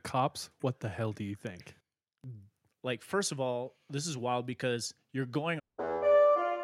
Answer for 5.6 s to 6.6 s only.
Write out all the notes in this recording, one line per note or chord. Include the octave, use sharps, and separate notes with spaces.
E2
D5
F4